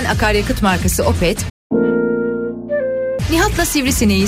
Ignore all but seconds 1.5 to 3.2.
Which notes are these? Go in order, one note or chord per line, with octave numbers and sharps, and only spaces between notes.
A#1 A#2 A3 C4 D#4 A#4
D5
C5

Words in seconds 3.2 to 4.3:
Nihat'la Sivrisineği